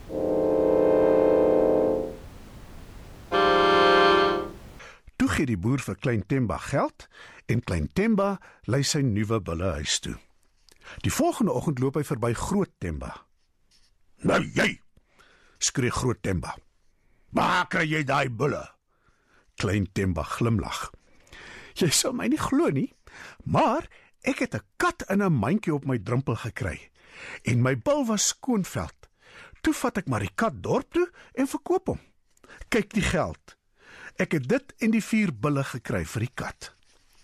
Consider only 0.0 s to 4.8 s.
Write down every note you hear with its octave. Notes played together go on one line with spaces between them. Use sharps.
E2 G2 B2 D#4 A4 C5
G#2 F3 G3 F4 G4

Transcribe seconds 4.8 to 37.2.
Toe gee die boer vir Klein Temba geld en Klein Temba lei sy nuwe bulle huis toe. Die volgende oggend loop hy verby Groot Temba. "Nou jy!" skree Groot Temba. "Waar kry jy daai bulle?" Klein Temba glimlag. "Jy sal my nie glo nie, maar ek het 'n kat in 'n mandjie op my drempel gekry en my bil was skoonveld. Toe vat ek maar die kat dorp toe en verkoop hom." Kyk die geld. Ek het dit en die vier bulle gekry vir die kat.